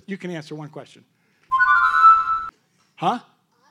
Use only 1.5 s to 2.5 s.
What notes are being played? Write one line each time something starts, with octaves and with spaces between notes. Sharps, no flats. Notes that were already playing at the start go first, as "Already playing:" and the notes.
C6
F#6
D6
F6
E6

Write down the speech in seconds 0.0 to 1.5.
You can answer one question.